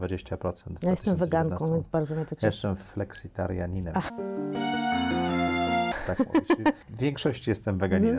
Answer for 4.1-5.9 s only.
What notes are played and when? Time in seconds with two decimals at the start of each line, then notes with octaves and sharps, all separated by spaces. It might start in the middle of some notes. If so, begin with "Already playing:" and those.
Already playing: A#3
4.18 G3
4.37 D3
4.55 A#3 F#5
4.73 A#3
4.92 F2
5.11 F3
5.29 F2 F5
5.48 F3
5.67 A#3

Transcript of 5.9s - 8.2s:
tak. W większości jestem weganinem.